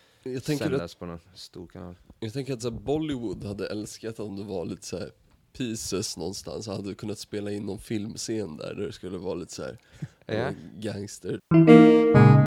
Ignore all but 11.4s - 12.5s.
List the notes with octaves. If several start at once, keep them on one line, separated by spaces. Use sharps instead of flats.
E3 E4
A#3 D#4
A#2 C#3 G#3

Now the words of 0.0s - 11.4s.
jag tänker att, sändas på någon stor kanal. jag tänker att så här, Bollywood hade älskat om det var lite så här pieces någonstans, hade du kunnat spela in någon filmscen där, där det skulle vara lite så här Ja. eh, gangster.